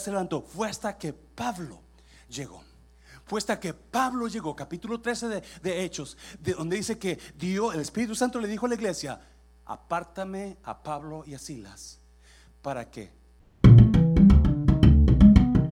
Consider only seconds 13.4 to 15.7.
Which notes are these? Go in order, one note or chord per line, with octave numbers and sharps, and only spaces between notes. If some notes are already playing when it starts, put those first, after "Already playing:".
A#2
A3
E3
G3
D2
D3
D#3
D2
B1
G#3
B3
D#3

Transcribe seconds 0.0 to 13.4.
se levantó. Fue hasta que Pablo llegó fue hasta que Pablo llegó, capítulo 13 de, Hechos, de donde dice que Dios, el Espíritu Santo le dijo a la iglesia, apártame a Pablo y a Silas para que